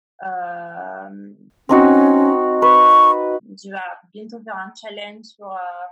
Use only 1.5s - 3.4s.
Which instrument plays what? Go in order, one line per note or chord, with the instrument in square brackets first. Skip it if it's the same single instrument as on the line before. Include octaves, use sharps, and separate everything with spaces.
[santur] C4 D#4 F#4 [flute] C#4
[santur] B4 [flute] C#6